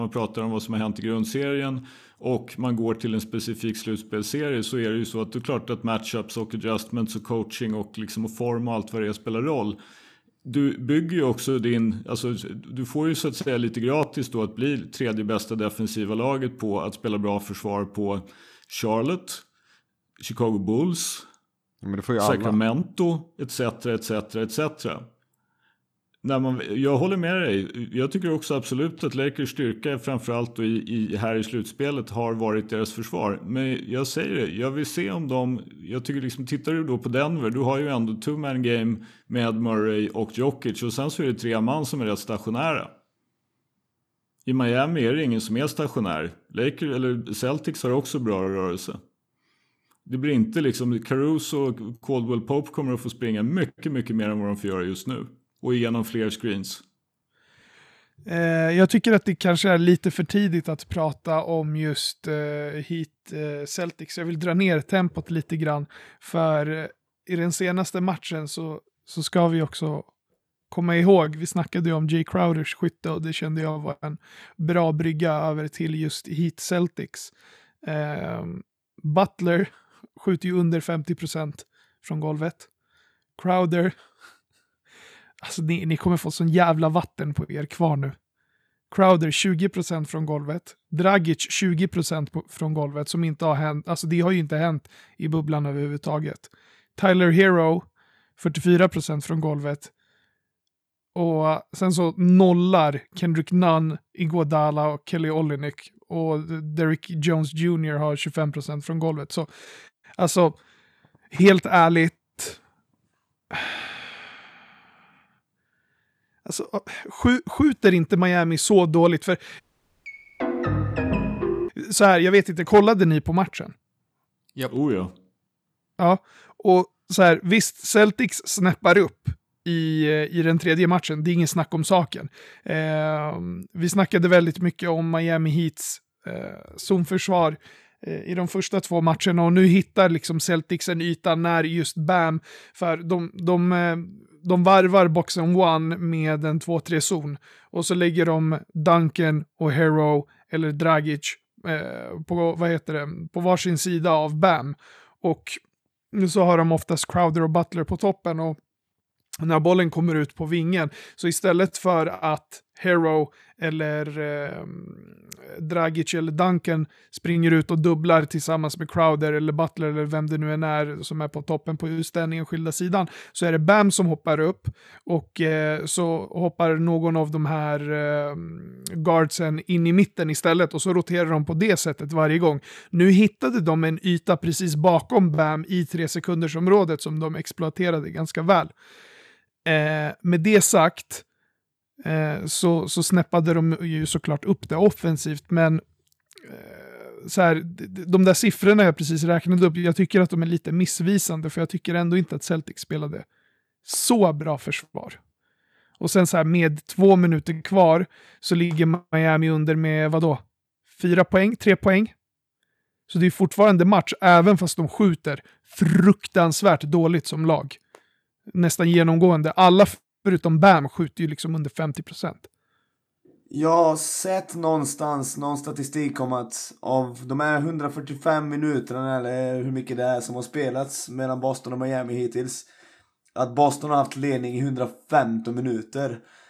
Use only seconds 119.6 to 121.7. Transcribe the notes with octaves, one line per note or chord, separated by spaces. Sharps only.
C#7
B3 C4 D4 F4 B4 E5
B1 G#2 D3 C5 D#6 A6
F2 C4 A#4 D#5 G#6 D#7
A1 C3 F3 G#3 B5 D#7
E4 F4 G4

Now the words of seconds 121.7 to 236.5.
så här, jag vet inte, kollade ni på matchen? Ja. Oh ja. Ja, och så här, visst, Celtics snäppar upp i, i den tredje matchen, det är ingen snack om saken. Eh, vi snackade väldigt mycket om Miami Heats eh, zonförsvar Eh, i de första två matcherna och nu hittar liksom Celtics en yta när just Bam, för de, de, eh, de varvar boxen one med en 2-3-zon och så lägger de Duncan och Hero eller Dragic eh, på, vad heter det, på varsin sida av Bam. Och så har de oftast Crowder och Butler på toppen och när bollen kommer ut på vingen. Så istället för att Hero eller eh, Dragic eller Duncan springer ut och dubblar tillsammans med Crowder eller Butler eller vem det nu än är som är på toppen på just den enskilda sidan så är det Bam som hoppar upp och eh, så hoppar någon av de här eh, guardsen in i mitten istället och så roterar de på det sättet varje gång. Nu hittade de en yta precis bakom Bam i tre sekundersområdet som de exploaterade ganska väl. Eh, med det sagt eh, så, så snäppade de ju såklart upp det offensivt, men eh, så här, de där siffrorna jag precis räknade upp, jag tycker att de är lite missvisande, för jag tycker ändå inte att Celtic spelade så bra försvar. Och sen så här med två minuter kvar så ligger Miami under med vadå? Fyra poäng? Tre poäng? Så det är fortfarande match, även fast de skjuter fruktansvärt dåligt som lag nästan genomgående. Alla förutom Bam skjuter ju liksom under 50 procent. Jag har sett någonstans någon statistik om att av de här 145 minuterna eller hur mycket det är som har spelats mellan Boston och Miami hittills. Att Boston har haft ledning i 115 minuter.